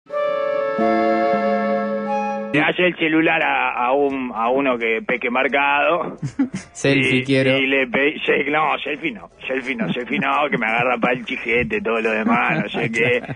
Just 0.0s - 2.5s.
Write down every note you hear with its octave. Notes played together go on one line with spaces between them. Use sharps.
A4 C#5 D5
A3 E4 F5
G#3
G#5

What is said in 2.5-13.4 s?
Le hace el celular a, a un, a uno que peque marcado. Selfie y, quiero. Y le pedí, se- no, selfie no, selfie no, selfie no, que me agarra para el chijete, todo lo demás, no sé qué,